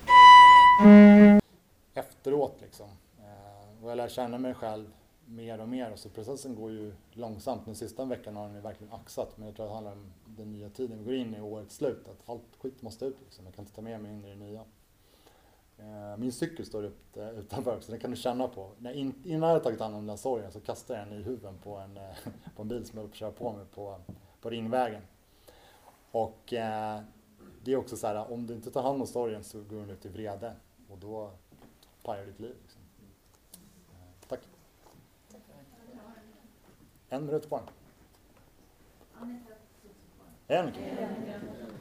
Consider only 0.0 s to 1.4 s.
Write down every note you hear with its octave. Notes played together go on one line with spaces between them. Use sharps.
B5
G#3